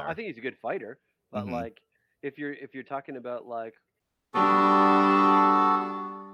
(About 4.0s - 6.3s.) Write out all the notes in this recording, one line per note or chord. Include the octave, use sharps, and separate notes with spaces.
G3 B3 D4 F#4 A4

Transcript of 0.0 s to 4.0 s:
either. I think he's a good fighter, but Mhm. like, if you're if you're talking about like